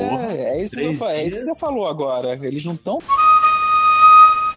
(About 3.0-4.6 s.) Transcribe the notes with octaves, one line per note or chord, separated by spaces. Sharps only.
C#6
D#6
D#6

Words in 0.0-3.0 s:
é, Porra, é, é, isso que eu, é isso que você falou agora. Eles não estão